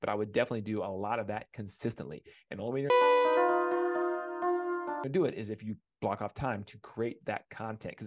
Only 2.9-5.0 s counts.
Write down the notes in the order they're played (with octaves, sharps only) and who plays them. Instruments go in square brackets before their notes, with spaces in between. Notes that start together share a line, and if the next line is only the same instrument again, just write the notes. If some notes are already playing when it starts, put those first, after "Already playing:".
Already playing: [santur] F#4 [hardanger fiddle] B4
[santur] D4
D#4
F4
D#4
F4
D#4
F4
D4